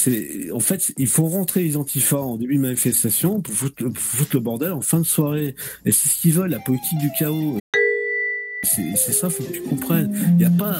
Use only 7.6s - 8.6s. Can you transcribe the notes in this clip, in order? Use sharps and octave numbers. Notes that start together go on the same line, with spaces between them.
G#4 A#4 B6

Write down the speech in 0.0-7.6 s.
C'est en fait, il faut rentrer les antifas en début de manifestation pour foutre, le- pour foutre le bordel en fin de soirée. Et c'est ce qu'ils veulent, la politique du chaos.